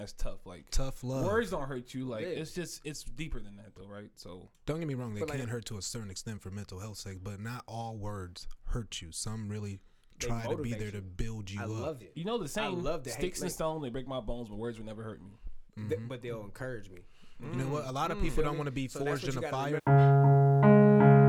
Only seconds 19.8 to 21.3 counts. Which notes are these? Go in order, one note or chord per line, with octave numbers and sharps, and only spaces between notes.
C#3
C#3
G#3
C#3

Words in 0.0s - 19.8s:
that's tough. Like Tough love. words don't hurt you. Like Yeah. it's just it's deeper than that, though, right? So Don't get me wrong; they But, can like- hurt to a certain extent for mental health sake, but not all words hurt you. Some really They try to be there to build you I up. I love it. you know the saying, love to hate, sticks and like- stone they break my bones, but words will never hurt me. Th- mm-hmm. but they'll encourage me. You know what? A lot of Mm. people Feel don't want to be So forged what in you a gotta fire.